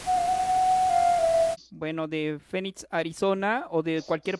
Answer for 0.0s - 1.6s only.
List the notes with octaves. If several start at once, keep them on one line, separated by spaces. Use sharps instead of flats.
F#5
F5
F#5
F5
E5